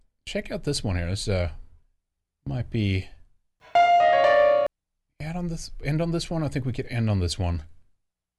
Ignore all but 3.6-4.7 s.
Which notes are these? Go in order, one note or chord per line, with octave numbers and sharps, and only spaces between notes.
F5
D#5
C#5
D5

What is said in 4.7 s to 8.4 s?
end on this end on this one. I think we could end on this one.